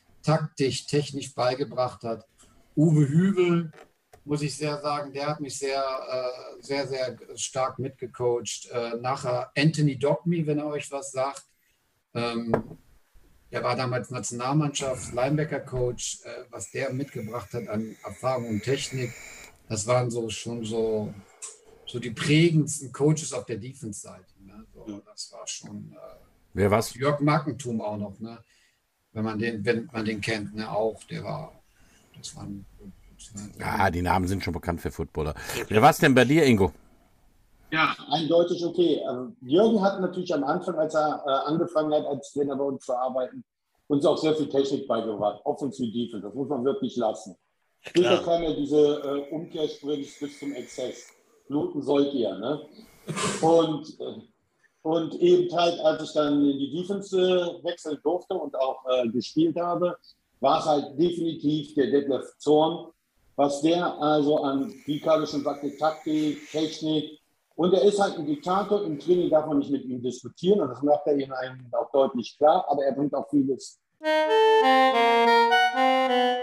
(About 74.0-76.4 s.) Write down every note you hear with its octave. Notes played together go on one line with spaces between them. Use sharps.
D#4
A4
C4
A#3
A#4
F#5
C4
B3